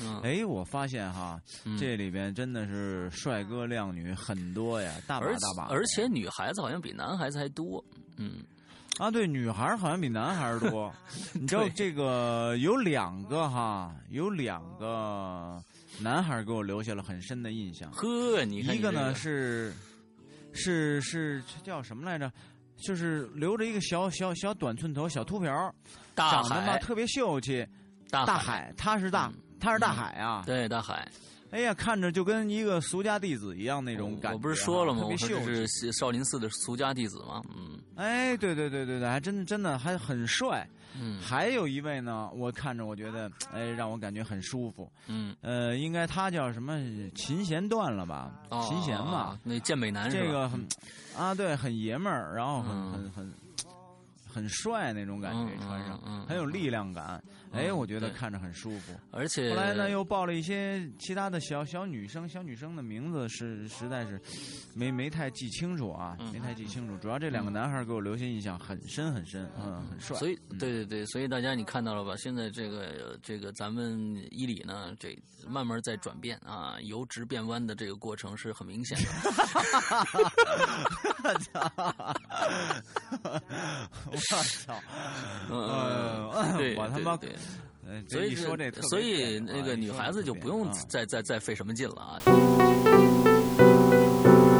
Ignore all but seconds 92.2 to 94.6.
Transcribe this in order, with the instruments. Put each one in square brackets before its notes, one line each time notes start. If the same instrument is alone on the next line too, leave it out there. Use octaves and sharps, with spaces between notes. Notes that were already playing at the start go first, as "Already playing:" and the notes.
[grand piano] C3 F#3 B3 [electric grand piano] F#4
[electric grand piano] F#4
A4
[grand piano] C3 F#3 B3 [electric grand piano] G4
[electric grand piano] A4
[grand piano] C3 F#3 B3 [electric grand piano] B4
[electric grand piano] B4
[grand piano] C3 F#3 B3 [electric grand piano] A4